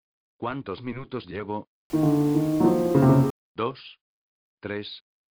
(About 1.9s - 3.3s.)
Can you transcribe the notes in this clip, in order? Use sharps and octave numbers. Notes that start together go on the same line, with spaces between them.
D#3
D3
D#3
F#3
F3
C#3
C3
C#3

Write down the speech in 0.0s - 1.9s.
¿Cuántos minutos llevo?